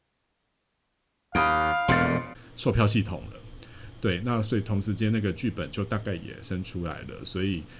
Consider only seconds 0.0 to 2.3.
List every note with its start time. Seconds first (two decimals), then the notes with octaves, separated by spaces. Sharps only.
1.35 D#2 F5 B5 D#6 D7
1.88 E1 F2 A#2 C6 A6